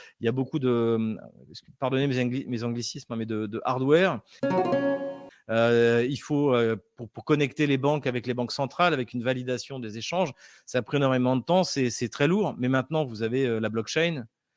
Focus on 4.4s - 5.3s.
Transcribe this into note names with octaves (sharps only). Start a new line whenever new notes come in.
C#4
F#3
F#4
F4
C#4